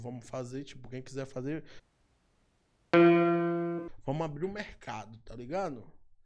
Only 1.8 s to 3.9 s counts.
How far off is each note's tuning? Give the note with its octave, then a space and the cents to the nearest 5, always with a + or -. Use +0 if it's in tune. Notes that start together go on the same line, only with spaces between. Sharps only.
F3 -40